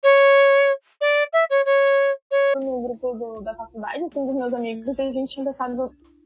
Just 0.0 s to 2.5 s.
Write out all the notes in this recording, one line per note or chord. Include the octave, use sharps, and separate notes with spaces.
C#5
D5
E5
C#5
C#5
C#5